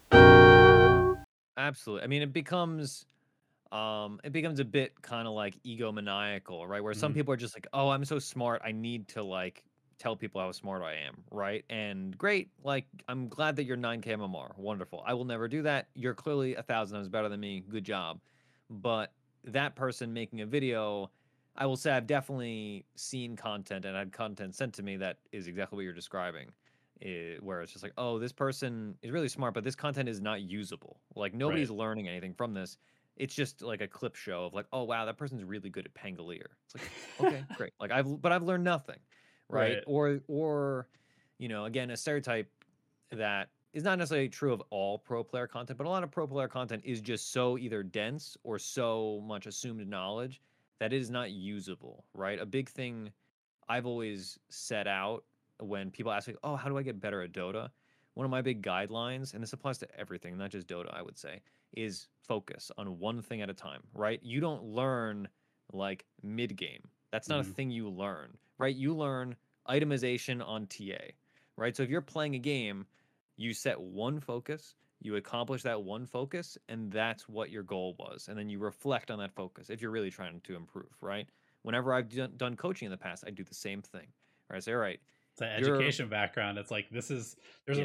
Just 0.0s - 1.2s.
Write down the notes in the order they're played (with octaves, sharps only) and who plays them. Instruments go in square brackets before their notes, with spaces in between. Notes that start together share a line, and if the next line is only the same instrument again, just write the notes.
[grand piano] A#1 F2 C3 [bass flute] F#4 [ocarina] A#4 [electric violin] G5